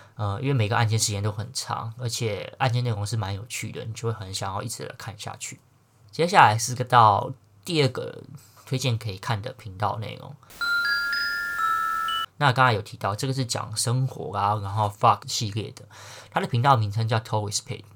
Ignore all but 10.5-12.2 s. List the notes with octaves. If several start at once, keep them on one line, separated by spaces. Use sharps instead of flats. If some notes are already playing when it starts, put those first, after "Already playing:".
F6
G#6
A6
E6
F#7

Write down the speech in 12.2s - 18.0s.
那刚才有提到这个是讲生活啊，然后 Fuck 系列的，它的频道名称叫 Torispace。